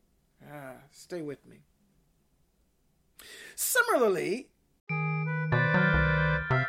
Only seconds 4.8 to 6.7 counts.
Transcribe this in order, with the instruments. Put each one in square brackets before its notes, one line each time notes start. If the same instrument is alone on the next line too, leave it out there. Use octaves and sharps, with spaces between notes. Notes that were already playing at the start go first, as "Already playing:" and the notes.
[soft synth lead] D#3 [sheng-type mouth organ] G#4 [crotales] D7
[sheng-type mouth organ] B4
[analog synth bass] B2 [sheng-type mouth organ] B4 C5 D5 [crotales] A6
[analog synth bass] F#3 [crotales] F6 G6 A6
[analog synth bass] C2
[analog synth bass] C3 [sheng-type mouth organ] E5 F5 [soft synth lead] E6